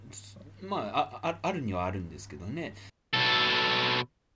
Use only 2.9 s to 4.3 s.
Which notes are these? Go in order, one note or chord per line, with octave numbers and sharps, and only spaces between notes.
B2 A4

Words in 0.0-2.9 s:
まあ、あああるにはあるんですけどね。